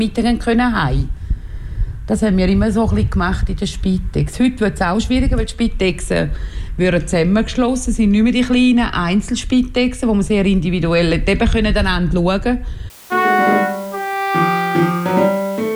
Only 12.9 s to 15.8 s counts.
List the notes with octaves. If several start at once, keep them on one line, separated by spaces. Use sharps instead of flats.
A3 F#4
G#3
G3
G#3
G3
G4
F3
F3
F#3
G3
A3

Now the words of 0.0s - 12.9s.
Mittag haben können heim. Das haben wir immer so ein gemacht in der Spitex. Heute wird es auch schwieriger, weil die Spitexen würden zusammengeschlossen sind, nicht mehr die kleinen Einzelspitexen, wo man sehr individuell eben können schauen